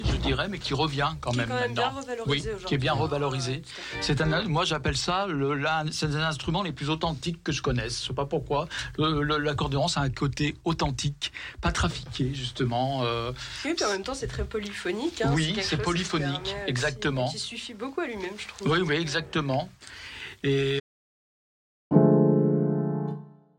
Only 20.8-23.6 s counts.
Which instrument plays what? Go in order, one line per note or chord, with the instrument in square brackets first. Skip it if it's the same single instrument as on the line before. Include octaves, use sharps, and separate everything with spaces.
[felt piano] D3 F3 G#3 A3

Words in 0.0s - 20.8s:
je dirais, mais qui revient quand Qui est même quand même bien revalorisé Oui, aujourd'hui. Qui est bien revalorisé. C'est un, moi j'appelle ça le, l'un- c'est un des instruments les plus authentiques que je connaisse. Je sais pas pourquoi. Le- le- L'accordéon, c'est un côté authentique, pas trafiqué justement. euh, Oui, puis en même temps, c'est très polyphonique. hein. Oui, c'est polyphonique, permet aussi- exactement. Qui suffit beaucoup à lui-même, je trouve. Oui, oui, exactement. Et